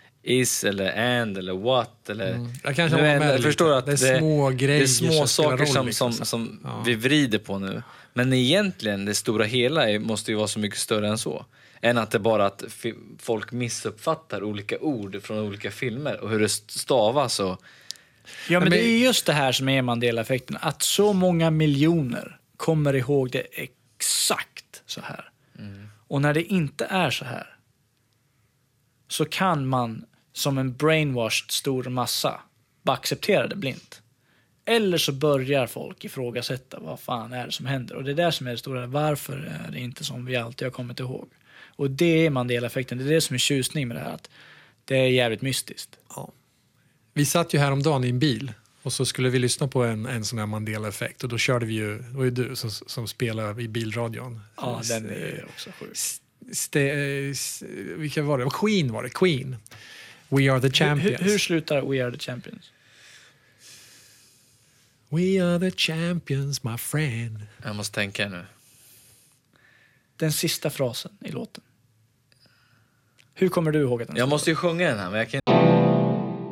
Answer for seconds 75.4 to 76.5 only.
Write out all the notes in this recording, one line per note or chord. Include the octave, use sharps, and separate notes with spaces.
C3 E3 F3 G3 A3 B3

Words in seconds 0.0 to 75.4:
is eller and eller what eller... Mm. Jag kanske Nu är- med jag förstår att Det är små det är grejer små som spelar saker som, liksom, som, som Ja. vi vrider på nu. Men egentligen, det stora hela är, måste ju vara så mycket större än så. Än att det bara att folk missuppfattar olika ord från olika filmer och hur det stavas och... Ja, men, Men- det är just det här som är Mandela-effekten. Att så många miljoner kommer ihåg det exakt så här. Och när det inte är så här så kan man som en brainwashed stor massa bara acceptera det blint. Eller så börjar folk ifrågasätta vad fan är det som händer. Och det är det som är det stora. Varför är det inte som vi alltid har kommit ihåg? Och det är Mandela-effekten. Det är det som är tjusning med det här. Att det är jävligt mystiskt. Ja. Vi satt ju häromdagen i en bil och så skulle vi lyssna på en, en sån här Mandela-effekt och då körde vi ju, det var ju du som, som spelade i bilradion. Ja, den är också sjuk. Ste, eh, vilka var det? Queen var det, Queen. We are the Hur, champions. hur slutar We Are The Champions? We are the champions my friend. Jag måste tänka nu. Den sista frasen i låten. Hur kommer du ihåg att den Jag måste ju sjunga den här, men jag kan